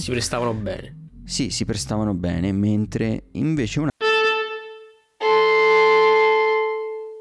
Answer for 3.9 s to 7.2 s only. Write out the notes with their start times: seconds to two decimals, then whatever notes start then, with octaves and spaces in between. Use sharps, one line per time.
4.02 A4
5.20 A4 C6